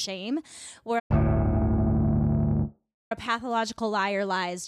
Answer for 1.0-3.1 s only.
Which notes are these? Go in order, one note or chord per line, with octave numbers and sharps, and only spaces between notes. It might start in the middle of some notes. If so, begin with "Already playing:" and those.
G1 D2 A2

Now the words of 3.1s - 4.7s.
a pathological liar lies